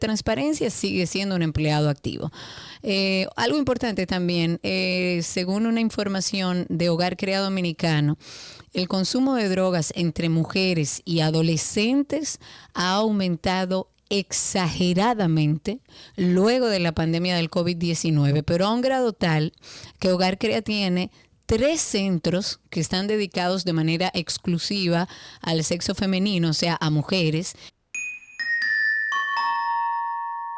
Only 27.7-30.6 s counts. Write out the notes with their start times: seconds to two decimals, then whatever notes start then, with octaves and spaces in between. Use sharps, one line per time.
27.95 D#7
28.40 A#6
28.62 A6
29.12 C#6
29.37 A#5